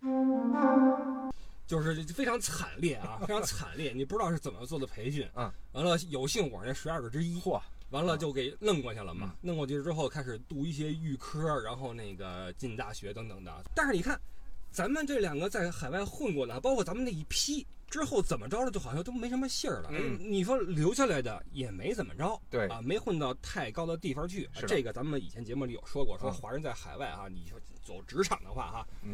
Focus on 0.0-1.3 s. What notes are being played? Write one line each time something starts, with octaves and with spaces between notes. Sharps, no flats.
C4
A#3
D4
C4